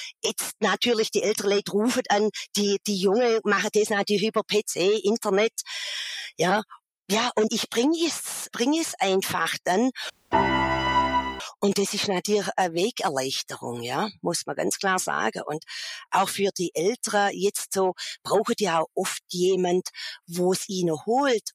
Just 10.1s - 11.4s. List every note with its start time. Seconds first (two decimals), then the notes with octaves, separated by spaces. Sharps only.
10.33 C2 E4 A5 B5
10.87 F#5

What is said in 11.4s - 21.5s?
Und das ist natürlich eine Wegerleichterung, ja, muss man ganz klar sagen. Und auch für die Älteren jetzt so brauchen die auch oft jemand, wo es ihnen holt.